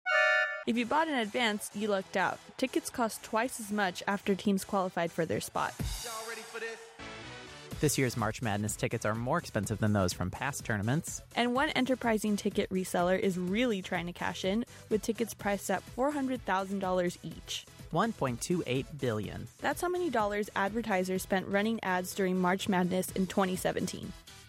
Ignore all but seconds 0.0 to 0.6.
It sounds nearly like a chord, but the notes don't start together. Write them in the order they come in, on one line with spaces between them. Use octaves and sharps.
F#5 F6 D#5 D5 D#6